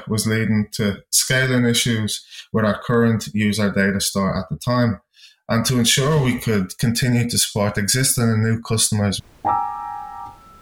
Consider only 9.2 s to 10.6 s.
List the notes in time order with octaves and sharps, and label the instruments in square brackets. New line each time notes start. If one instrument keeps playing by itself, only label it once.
[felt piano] G5 G#5 A#5 D6 E6